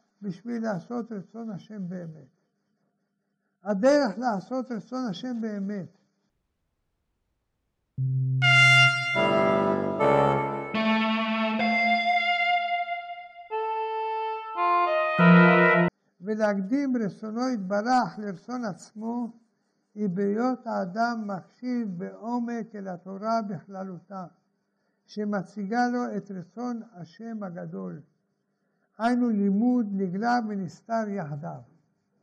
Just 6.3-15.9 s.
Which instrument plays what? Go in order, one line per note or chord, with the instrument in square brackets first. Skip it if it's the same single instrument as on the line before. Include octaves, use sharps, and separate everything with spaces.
[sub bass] C3
[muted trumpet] F5
[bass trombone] G1 [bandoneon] A2 G3 [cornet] E5
[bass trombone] C#2 [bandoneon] A4 [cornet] D5
[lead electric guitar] A3
F5
[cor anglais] A4
F4
D#5
[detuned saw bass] F3 [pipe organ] A#4 B4 E5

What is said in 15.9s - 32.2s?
ולהקדים רצונו יתברך לרצון עצמו היא בהיות האדם מקשיב בעומק אל התורה בכללותה, שמציגה לו את רצון השם הגדול. היינו לימוד נגלה ונסתר יחדיו.